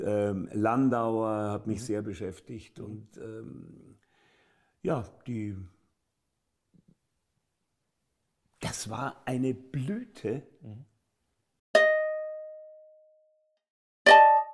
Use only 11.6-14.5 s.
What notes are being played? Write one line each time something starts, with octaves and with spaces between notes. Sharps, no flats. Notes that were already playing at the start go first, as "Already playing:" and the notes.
D#5
D5 D#5 A5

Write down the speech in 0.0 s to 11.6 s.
ähm, Landauer hat mich mhm. sehr beschäftigt. Und ähm, ja, die, das war eine Blüte, mhm.